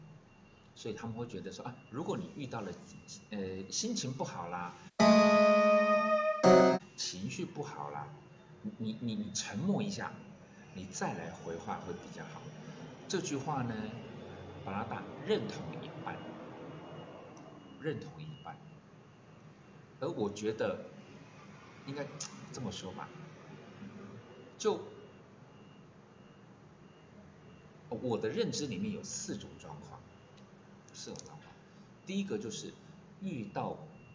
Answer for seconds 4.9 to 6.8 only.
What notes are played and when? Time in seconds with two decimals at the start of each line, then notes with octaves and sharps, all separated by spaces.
5.00 G#3 A3 D#5 B5
6.44 C3 F#3 D#4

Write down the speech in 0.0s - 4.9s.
所以他们会觉得说啊，如果你遇到了呃心情不好啦，